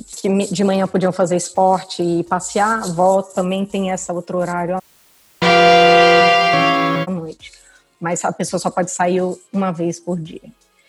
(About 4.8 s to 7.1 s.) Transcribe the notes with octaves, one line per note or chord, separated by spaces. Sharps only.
F3 G4 B4 F5
E3 C#4 C#5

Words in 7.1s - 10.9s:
noite. Mas a pessoa só pode sair uma vez por dia.